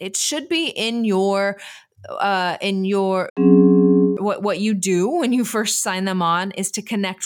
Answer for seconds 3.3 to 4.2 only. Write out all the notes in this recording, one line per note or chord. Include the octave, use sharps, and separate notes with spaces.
F#3 C4 C#4 G#4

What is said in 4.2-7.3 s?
what what you do when you first sign them on is to connect